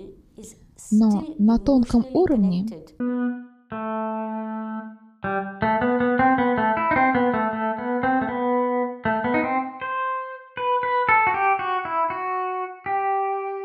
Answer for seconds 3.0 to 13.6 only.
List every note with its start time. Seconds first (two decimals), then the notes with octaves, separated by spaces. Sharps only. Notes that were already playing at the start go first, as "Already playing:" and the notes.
Already playing: B3
3.72 A3
5.24 G3
5.62 A3
5.81 B3
6.00 B3
6.19 C4
6.38 B3
6.58 A3
6.77 E4
6.91 D#4
6.96 C4
7.15 B3
7.34 A3
7.53 A3
7.78 B3
8.03 C4
8.21 A3
8.29 B3
9.05 A3
9.24 B3
9.34 D#4
9.44 C4
9.81 C5
10.57 B4
10.83 B4
11.09 A4
11.27 F#4
11.34 G4
11.59 F#4
11.85 E4
12.10 F#4
12.86 G4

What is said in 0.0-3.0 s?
Но на тонком уровне